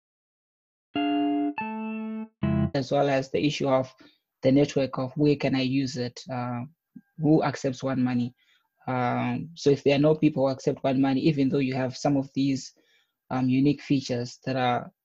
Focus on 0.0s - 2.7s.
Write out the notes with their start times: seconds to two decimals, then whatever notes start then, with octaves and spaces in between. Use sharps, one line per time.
0.96 D4 G#4 F5
1.58 A3 A5
2.43 F2 C#3 G#3 E4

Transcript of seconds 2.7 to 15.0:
as well as the issue of the network of where can I use it, uh, who accepts one money. Um, so if there are no people who accept one money, even though you have some of these um, unique features that are